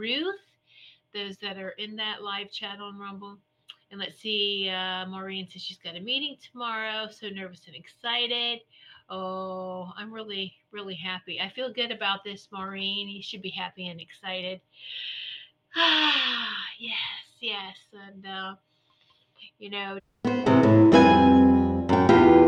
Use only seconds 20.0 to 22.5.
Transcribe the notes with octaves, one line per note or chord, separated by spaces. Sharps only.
B3 C5
G#2 C3 E3 G#3
A2
F2 G3 C4 B4 G5 G#5
F#2 G5
E2 F4 G4 B4 G5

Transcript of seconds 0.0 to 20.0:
Ruth, those that are in that live chat on Rumble. And let's see, uh, Maureen says she's got a meeting tomorrow, so nervous and excited. Oh, I'm really, really happy. I feel good about this, Maureen. You should be happy and excited. Ah, yes, yes. And, uh, you know